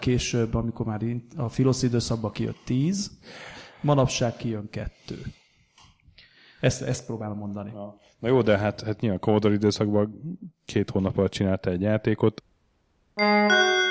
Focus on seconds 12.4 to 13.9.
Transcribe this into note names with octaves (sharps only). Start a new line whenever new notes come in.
G#3 C7
F#4 F#6 G6